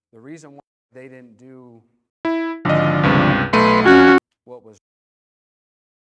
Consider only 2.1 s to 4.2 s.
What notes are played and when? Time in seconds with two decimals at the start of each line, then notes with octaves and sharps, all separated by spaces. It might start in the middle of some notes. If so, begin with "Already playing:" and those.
2.25 E4
2.65 G#1 D3 F3 D#5
3.03 C#2 G2 C3
3.53 B1 A3 B4 C6 D#7
3.86 F2 C#4 F4 F#4 G#5 F#6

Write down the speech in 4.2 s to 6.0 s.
what was